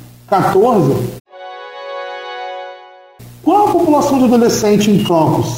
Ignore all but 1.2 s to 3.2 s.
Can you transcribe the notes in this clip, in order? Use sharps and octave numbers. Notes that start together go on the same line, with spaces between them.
F#4 G#4 B4 C#5 F#5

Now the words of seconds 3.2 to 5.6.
qual a população de adolescente em Campos?